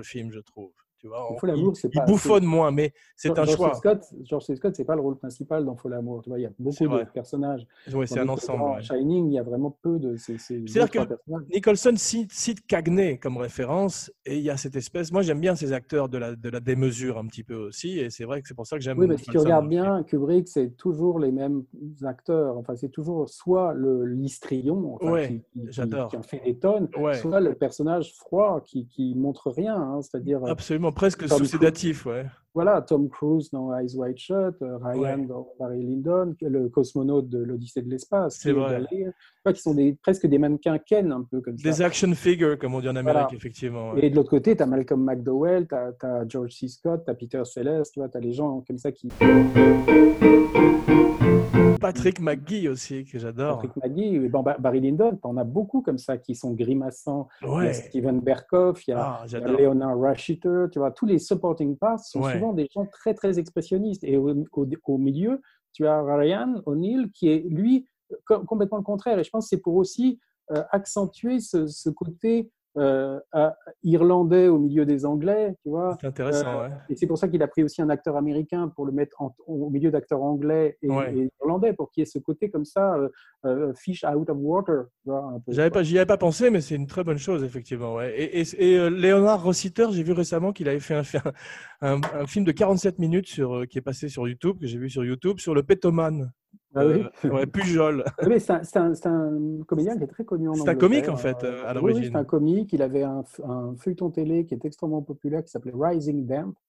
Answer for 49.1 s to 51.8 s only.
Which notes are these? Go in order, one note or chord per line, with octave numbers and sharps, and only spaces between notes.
A#2 A3 C4 G4 A#4
A#2 A3 C4 G4 A#4
A3 D#4 A#4
A3 D#4 A#4
D#3 A#3 F4 A#4
D#3 A#3 F4 A#4
A#2 F3 A3
A#2 F3 A3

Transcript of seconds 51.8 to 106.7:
Patrick McGee aussi, que j'adore. Patrick McGee, et bon, Barry Lyndon, tu en as beaucoup comme ça qui sont grimaçants. Il y a Steven Berkoff, il y a, ah, Leonard Rushiter, tu vois, tous les supporting parts sont souvent des gens très, très expressionnistes. Et au, au milieu, tu as Ryan O'Neill qui est, lui, complètement le contraire. Et je pense que c'est pour aussi accentuer ce, côté euh, irlandais au milieu des Anglais, tu vois. C'est intéressant, euh, Et c'est pour ça qu'il a pris aussi un acteur américain pour le mettre au milieu d'acteurs anglais et, irlandais, pour qu'il y ait ce côté comme ça, fish out of water. J'avais pas, j'y avais pas pensé, mais c'est une très bonne chose, effectivement. Ouais. Et, et, Léonard Rossiter, j'ai vu récemment qu'il avait fait un, un, film de 47 minutes sur, qui est passé sur YouTube, que j'ai vu sur YouTube, sur le pétoman. Ah oui. Euh, ouais, Pujol. c'est un, un, comédien qui est très connu en C'est un comique en fait, euh, à l'origine. Oui, c'est un comique. Il avait un, un, feuilleton télé qui est extrêmement populaire qui s'appelait Rising Damp.